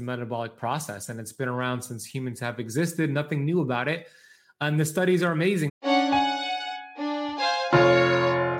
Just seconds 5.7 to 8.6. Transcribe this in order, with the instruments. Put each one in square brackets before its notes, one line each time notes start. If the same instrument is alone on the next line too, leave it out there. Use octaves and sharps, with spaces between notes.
[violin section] C#4 D4 F#5
[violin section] F#5 [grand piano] G#5
[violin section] D4
C5 F5 G#5
[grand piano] F1 F4 [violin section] C#5